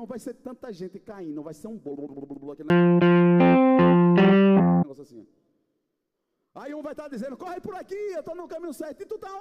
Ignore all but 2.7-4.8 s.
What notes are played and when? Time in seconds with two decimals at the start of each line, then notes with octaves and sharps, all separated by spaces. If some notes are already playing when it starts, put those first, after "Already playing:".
Already playing: F3
3.02 F3
3.40 C4
3.79 F3
4.18 G3
4.57 F2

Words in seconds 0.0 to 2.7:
vai ser tanta gente caindo, vai ser um bolo, bolo, bolo, bolo aquele